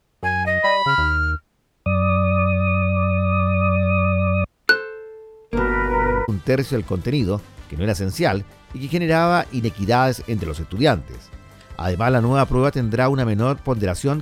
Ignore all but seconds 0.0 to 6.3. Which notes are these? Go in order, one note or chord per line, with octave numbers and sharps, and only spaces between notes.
F#2 G#5
D#5
G3 B5
C#3 F6
D#2
F#2 D5 D#6
A4 C5 F#6
G1 B2 A#3 A#4 B4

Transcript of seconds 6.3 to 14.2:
un tercio del contenido, que no era esencial y que generaba inequidades entre los estudiantes. Además, la nueva prueba tendrá una menor ponderación